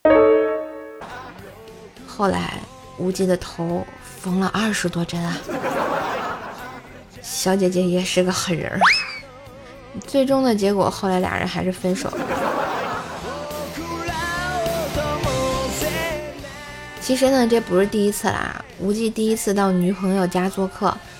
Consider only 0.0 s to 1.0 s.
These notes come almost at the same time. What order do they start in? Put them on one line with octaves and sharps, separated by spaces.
D#4 C#5 A4